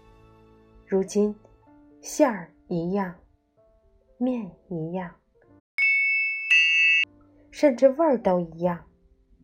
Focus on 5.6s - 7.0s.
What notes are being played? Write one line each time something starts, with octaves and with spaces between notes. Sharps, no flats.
C#7 E7
B6 E7 F7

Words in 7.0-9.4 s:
甚至味儿都一样。